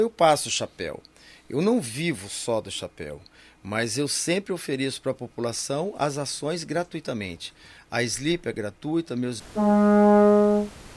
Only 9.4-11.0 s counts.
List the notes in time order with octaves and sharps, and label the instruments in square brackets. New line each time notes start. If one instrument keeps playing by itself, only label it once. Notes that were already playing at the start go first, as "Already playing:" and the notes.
[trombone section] G#3